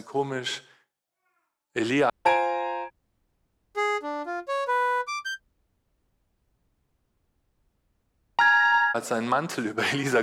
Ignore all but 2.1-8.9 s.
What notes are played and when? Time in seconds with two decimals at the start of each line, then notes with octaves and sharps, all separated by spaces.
2.25 F4 C5 G#5 A#5 G#6 D7
3.76 G#4
4.03 D4
4.26 F4
4.48 C#5
4.68 B4
5.07 D6
5.25 G6
8.39 G#5 A#5 F6 G#6